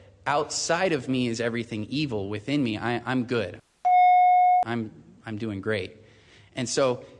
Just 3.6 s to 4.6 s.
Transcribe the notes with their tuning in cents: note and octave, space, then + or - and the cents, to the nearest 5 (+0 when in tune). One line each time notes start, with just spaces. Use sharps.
F#5 -35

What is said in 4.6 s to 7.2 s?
I'm, I'm doing great. And so